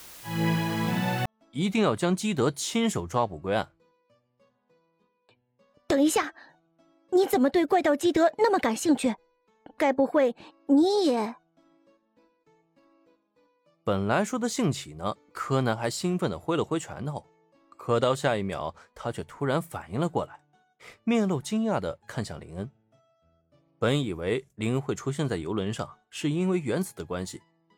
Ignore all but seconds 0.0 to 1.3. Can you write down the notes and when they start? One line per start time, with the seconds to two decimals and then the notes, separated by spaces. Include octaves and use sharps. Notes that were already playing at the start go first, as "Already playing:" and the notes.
0.22 A2 E3 G#5 B5
0.52 G#5 B5
0.82 B2 F#3 F#5 A5